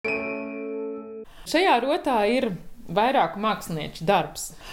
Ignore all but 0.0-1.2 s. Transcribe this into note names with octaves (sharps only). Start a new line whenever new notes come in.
A3 C#4 A4 D7 D#7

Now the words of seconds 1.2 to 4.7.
Šajā rotā ir vairāku mākslinieku darbs.